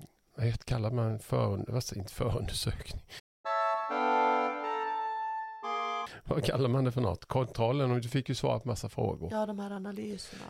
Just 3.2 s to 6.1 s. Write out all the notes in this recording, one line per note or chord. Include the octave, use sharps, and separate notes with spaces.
C#5 E5 A5 E6
B3 D4 A4 F5 G5
A4 A5 A#5
A5
A#3 G#4 C6 D6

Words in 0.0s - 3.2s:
vad kallar man för, vad, inte förundersökning,